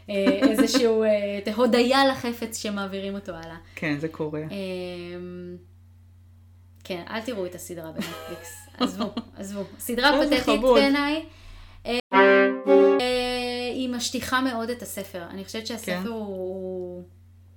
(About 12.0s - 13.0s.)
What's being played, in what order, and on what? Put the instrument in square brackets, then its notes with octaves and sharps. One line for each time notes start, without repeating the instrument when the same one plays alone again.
[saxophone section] G3 [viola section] C4 G4 C5
[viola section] G3 C#4 G4 C#5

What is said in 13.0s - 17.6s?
היא משטיחה מאוד את הספר. אני חושבת שהספר כן. הוא...